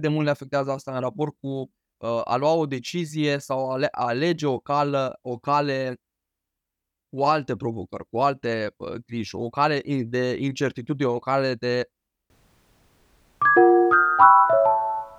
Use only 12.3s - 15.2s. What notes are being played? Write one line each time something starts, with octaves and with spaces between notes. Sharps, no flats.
D6 G#6
F4 A#4 F#5
D#6 F6 G6
G5 B5 C#6 E6 F#6
C#5 E5
A5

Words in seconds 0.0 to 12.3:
de mult le afectează asta în raport cu uh, a lua o decizie sau a, alege o, cală, o cale cu alte provocări, cu alte uh, griji, o cale de incertitudine, o cale de